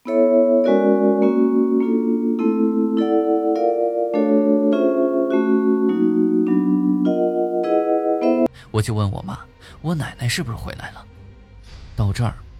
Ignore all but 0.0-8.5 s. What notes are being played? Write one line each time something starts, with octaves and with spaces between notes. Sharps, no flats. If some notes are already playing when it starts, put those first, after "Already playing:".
B3 E4 A4 C#5 E5
G#3 C#4 F#4 A#4 D5
A#3 C#4 F#4
A#3 D4 F4 A4
A3 C4 E4 A4
E4 A4 D5 F#5
F4 A#4 D5 F5
A3 D4 F#4 A4 C#5
C#4 F4 G#4 C5 E5
A3 C#4 F#4
F#3 A#3 D#4 F#4
F#3 B3 D4
F4 A#4 D#5 F#5
E4 G#4 B4 D#5 F#5
B3 E4 A4 C5 E5